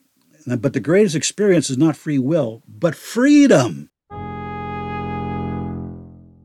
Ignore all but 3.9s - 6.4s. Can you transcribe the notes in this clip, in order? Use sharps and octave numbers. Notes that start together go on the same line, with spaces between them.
F1 G#4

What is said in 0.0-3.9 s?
But the greatest experience is not free will, but freedom.